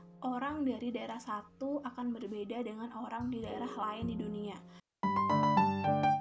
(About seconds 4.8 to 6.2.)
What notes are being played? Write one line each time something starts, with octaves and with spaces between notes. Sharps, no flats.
G2 B5
C6
D3 A3 D4 B5
B5
G2 A5
D3 A3 D4 G5
G5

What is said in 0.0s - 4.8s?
orang dari daerah satu akan berbeda dengan orang di daerah lain di dunia.